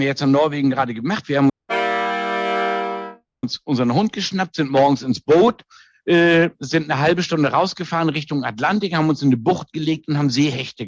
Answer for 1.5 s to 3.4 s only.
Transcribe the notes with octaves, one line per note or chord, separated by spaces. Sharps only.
G3 A#3 E4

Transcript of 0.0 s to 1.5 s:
wir jetzt in Norwegen gerade gemacht, wir haben